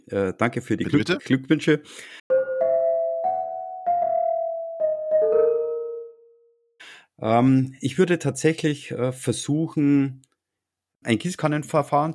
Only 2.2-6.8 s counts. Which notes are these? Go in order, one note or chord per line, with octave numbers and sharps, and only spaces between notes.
C5
E5
F#5
F5
E5
D#5
D#5
A4
A#4